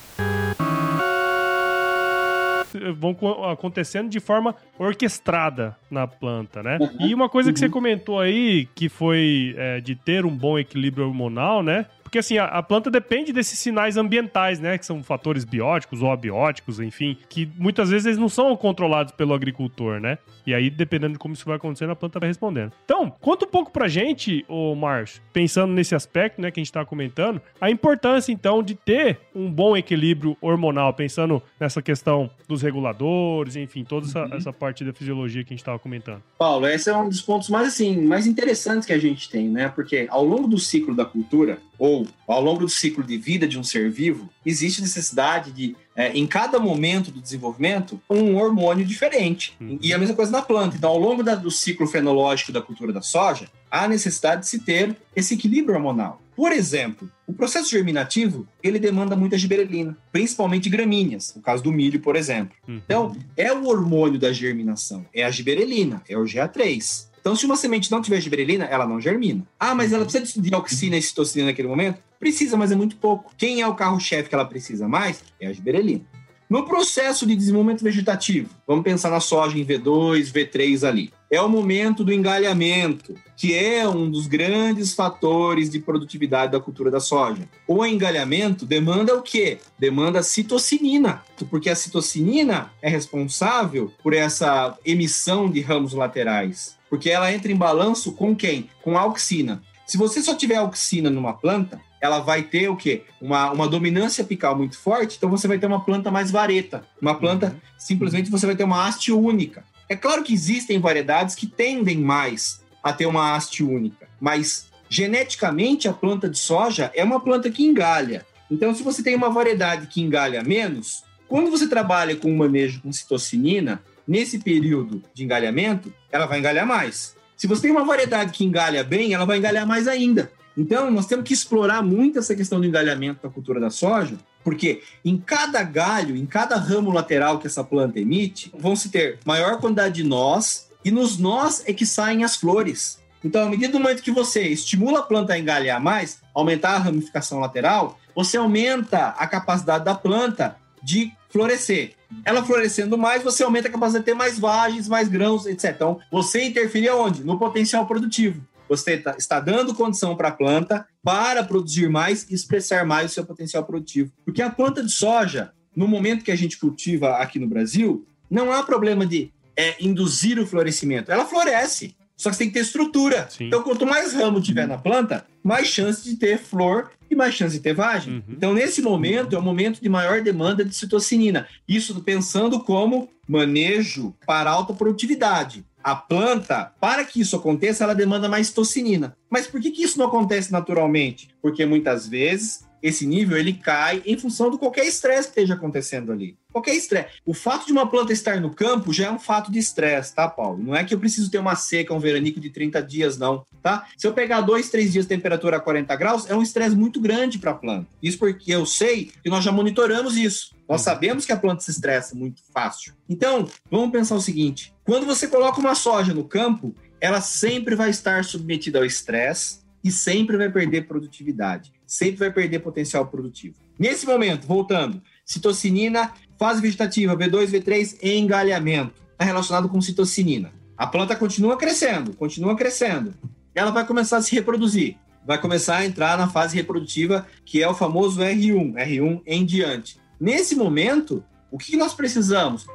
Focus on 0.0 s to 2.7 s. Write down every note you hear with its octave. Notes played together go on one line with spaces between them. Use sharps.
G2 G#4
D#3 E3 C#4
F#4 C#5 F5